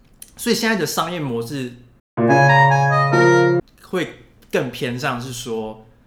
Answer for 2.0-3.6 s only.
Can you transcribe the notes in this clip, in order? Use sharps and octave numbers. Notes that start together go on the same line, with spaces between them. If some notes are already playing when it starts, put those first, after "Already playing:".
A#2
C#3 G#5
A#5
G#5
D#5
F3 A#4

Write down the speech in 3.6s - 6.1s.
会更偏向是说，